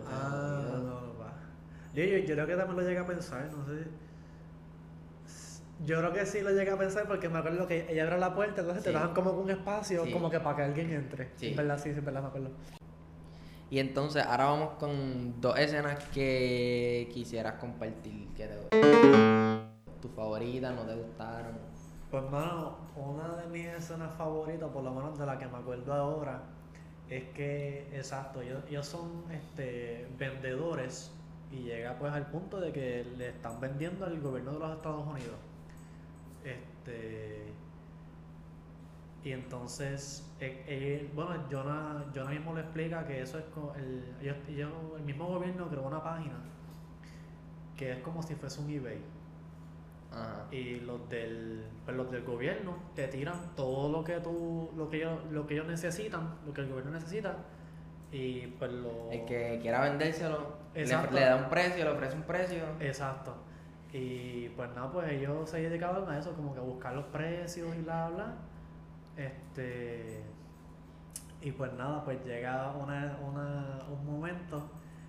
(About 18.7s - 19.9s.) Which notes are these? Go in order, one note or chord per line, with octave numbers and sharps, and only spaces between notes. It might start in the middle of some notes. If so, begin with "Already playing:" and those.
A3
D3
A#3
C#3
A2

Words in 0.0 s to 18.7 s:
se Ah, jodió". no, no, va. Yo, yo, yo creo que también lo llegué a pensar, no sé. Yo creo que sí lo llegué a pensar porque me acuerdo que ella abre la puerta, entonces te dejan como un espacio, Sí. como que para que alguien entre. Sí. Verdad, sí, sí, verdad me acuerdo. Y entonces ahora vamos con dos escenas que quisieras compartir, que te,